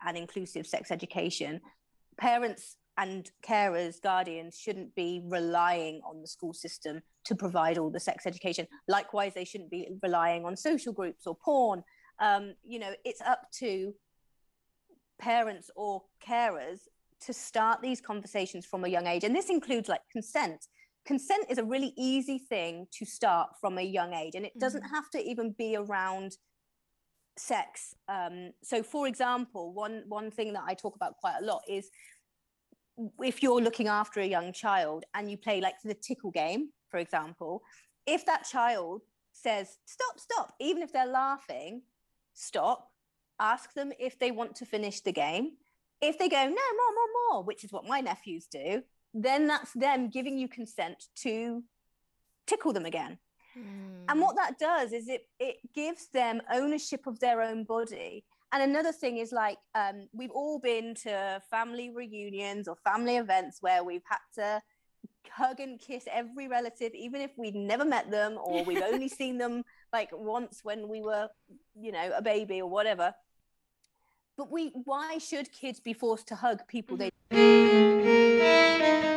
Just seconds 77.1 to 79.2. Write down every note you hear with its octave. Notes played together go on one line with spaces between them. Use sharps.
A#3 G#4
A3
A#3 A#4
E4
D#4